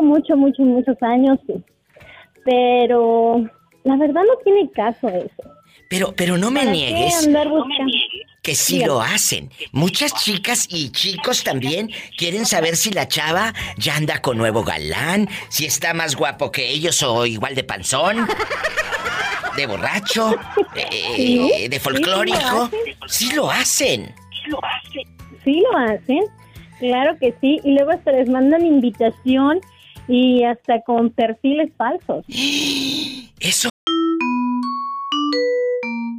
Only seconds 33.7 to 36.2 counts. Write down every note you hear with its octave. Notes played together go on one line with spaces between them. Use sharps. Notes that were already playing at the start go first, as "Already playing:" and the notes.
E4
B3
C#6
D4
B4
A#3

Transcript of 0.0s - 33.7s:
mucho, mucho, muchos años, sí. Pero la verdad no tiene caso eso. Pero, pero no me ¿Para qué niegues que sí lo hacen. Muchas chicas y chicos también quieren saber si la chava ya anda con nuevo galán, si está más guapo que ellos o igual de panzón, de borracho, eh, Sí, de folclórico. sí lo hacen. Sí lo hacen. Sí lo hacen, claro que sí. Y luego hasta les mandan invitación y hasta con perfiles falsos. ¿Eso